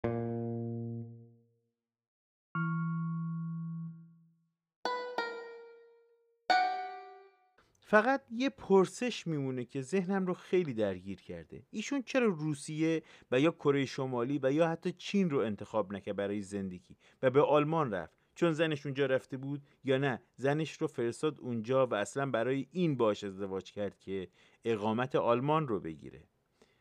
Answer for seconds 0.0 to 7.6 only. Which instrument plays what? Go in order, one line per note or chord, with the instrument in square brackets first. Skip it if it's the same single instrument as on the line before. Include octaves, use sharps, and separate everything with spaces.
[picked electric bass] A#2
[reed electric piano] E3 C#6 F6
[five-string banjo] B4
A#4
F#4 G4 F#5